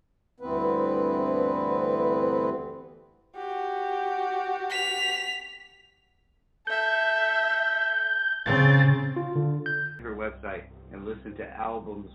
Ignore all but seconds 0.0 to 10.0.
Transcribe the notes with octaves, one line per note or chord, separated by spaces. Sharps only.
D2 G2 E3 B3 C4 B4
F#4 G4
B6 F7
A4 E5 G6
C#3 C4 A6
F4
D3
G6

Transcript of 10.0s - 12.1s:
her website and listen to albums